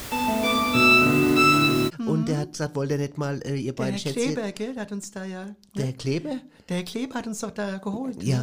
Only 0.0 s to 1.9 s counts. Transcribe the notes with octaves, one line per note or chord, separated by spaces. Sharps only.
B3 A5
A3
B3 D6
A3
B2 E6
D3
B2
D3
D3 E6
A2
B2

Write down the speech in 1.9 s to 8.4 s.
Und der hat gesagt, wollt ihr nicht mal, äh, ihr der beiden Herr Schätzchen, Kleber, gell? Der hat uns da ja. der Herr Kleber? Der Herr Kleber hat uns doch da geholt, Ja.